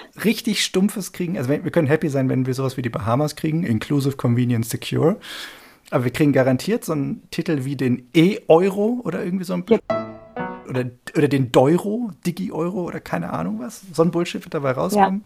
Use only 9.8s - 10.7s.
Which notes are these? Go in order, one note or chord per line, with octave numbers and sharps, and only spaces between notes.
A2 E5
F#3 B3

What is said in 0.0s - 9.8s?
richtig Stumpfes kriegen. Also wir können happy sein, wenn wir sowas wie die Bahamas kriegen, Inclusive, Convenient, Secure. Aber wir kriegen garantiert so einen Titel wie den E-Euro oder irgendwie so ein ja.